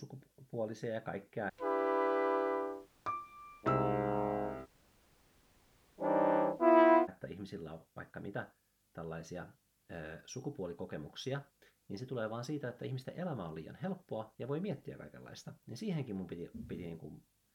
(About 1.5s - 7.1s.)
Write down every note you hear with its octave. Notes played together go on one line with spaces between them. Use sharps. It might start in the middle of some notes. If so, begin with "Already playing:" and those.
D4 E4 G4 B4
D6
C2 G#2 E6
E3 G3 D4 D#4 C5 C#5
B3 E4 F4